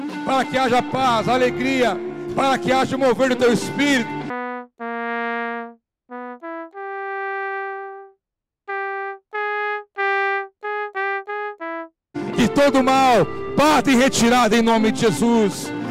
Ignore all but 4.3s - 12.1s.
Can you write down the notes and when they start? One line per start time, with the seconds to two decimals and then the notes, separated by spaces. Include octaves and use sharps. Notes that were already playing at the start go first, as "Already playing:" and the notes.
Already playing: B3
4.81 A#3
6.11 B3
6.43 E4
6.75 G4
8.69 G4
9.34 G#4
9.98 G4
10.64 G#4
10.96 G4
11.28 G#4
11.60 E4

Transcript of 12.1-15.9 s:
que todo mal bata em retirada em nome de Jesus.